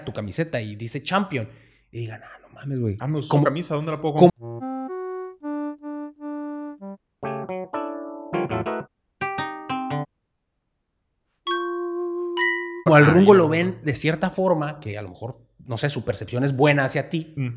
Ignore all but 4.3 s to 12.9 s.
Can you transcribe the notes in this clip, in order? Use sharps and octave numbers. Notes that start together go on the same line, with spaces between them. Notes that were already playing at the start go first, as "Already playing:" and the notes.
A#2
C4
F#4
D4
D4
D4
G3
C#3 A3 G4 G#5
F#3
C#4 D4 E4 A4 D5
D3 D#3 F3 G3 F4 C#5
E2 A2 F#3 F4 E5 A5
A3 E4 F#4 A#4 B4 D#5
G4
D#4
C4
D3
F4 C#6 G6
B5 A#6 B6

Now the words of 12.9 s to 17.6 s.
Como al rungo lo ven de cierta forma, que a lo mejor no sé, su percepción es buena hacia ti,